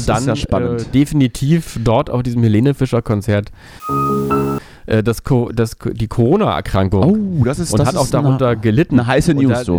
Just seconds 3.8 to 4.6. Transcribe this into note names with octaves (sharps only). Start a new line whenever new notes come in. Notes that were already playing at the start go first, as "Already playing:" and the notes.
Already playing: D#6
C#2
G#3
C#2 E6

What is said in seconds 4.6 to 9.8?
äh, das, das die Corona Erkrankung Oh, das ist und das hat auch ist darunter eine, gelitten. eine heiße und News da so.